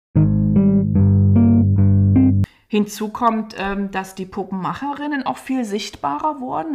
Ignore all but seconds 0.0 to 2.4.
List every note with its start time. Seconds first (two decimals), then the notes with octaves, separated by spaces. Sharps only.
0.16 G#1 G#2 D#3
0.56 G3
0.95 G1 G2
1.36 A#3
1.76 G1 G2
2.16 C4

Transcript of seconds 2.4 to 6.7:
Hinzu kommt, ähm, dass die Puppenmacherinnen auch viel sichtbarer wurden.